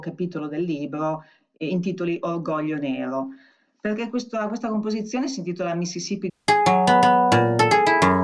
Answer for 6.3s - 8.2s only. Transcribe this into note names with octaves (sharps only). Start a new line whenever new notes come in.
G#4
F#3
B3
B3
A#2
A4
G#4
E4
F#2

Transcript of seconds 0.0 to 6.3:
capitolo del libro eh, intitoli Orgoglio Nero perché questo, questa composizione si intitola Mississippi